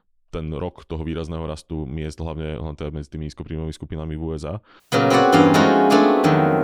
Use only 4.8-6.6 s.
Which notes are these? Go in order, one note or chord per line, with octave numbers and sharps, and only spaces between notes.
A#2 C#3 F#3 B3
C4 F#4 B4 C#5 D5 F#5
E2 G2 C4 C#4 F5
F3 G#3 A3 C#4 D#4 F#4
A3 B3 C4 D4 G#4
F2 D#3 F#3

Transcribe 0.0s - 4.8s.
ten rok toho výrazného rastu miest, hlavne, hlavne teda medzi tými nízkopríjmovými skupinami v USA,